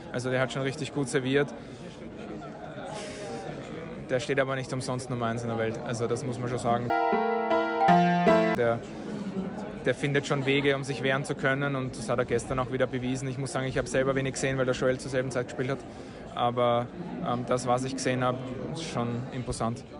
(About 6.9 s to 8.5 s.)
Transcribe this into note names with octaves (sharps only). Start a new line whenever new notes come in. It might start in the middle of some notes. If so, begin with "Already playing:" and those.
Already playing: E4 A#4 F5 G5
A3
E4 A#4
G5
F3 F5
A3 E4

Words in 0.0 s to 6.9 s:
Also der hat schon richtig gut serviert. Der steht aber nicht umsonst Nummer eins in der Welt. Also das muss man schon sagen.